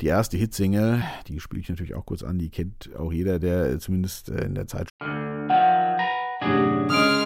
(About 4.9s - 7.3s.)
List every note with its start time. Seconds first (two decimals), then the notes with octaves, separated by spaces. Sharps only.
5.01 D2 G#2 D3 F6
5.50 D#3 F3 F#3 F#5
5.99 B4 A#5
6.41 A1 F#2 C3 D4 F#4 G#4
6.90 C#3 G#3 D#6 F6 D7